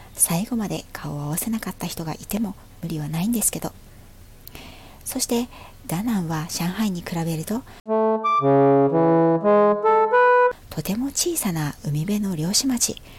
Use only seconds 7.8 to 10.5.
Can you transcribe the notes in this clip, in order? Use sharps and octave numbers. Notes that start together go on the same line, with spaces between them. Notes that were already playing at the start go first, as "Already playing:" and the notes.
A3
D6
C#3
E3
G#3
A4
B4